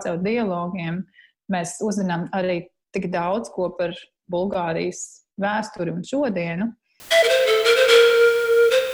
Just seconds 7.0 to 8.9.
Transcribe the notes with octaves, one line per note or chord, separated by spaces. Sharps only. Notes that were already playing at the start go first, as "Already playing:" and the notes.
E5
A#4
C5
A4
A#4
C5
A#4
C5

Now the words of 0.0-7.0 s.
caur dialogiem mēs uzzinām arī tik daudz ko par Bulgārijas vēsturi un šodienu,